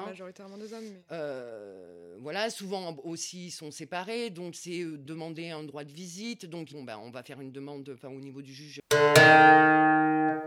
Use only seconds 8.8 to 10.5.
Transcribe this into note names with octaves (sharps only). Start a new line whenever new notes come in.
D3
D#3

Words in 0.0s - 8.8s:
c'est majoritairement des hommes mais... Euh, voilà, souvent aussi ils sont séparés, donc c'est euh, demander un droit de visite. Donc bon, ben, on va faire une demande enfin, au niveau du juge.